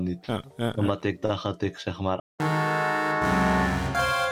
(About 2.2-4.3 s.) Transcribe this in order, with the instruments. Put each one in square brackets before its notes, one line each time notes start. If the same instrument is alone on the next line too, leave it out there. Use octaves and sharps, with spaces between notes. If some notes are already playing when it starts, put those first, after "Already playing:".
[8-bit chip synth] D#3 [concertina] G#3 F#4 A4
[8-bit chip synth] C#2 F#2 C3
[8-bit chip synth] C5 F5 [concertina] C#5 G5